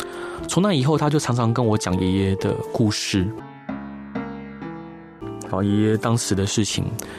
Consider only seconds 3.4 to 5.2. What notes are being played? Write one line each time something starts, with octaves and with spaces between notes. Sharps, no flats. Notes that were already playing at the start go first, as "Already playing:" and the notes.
Already playing: C#3 A3
C#2
C#2 A#3
E3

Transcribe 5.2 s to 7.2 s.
然后爷爷当时的事情，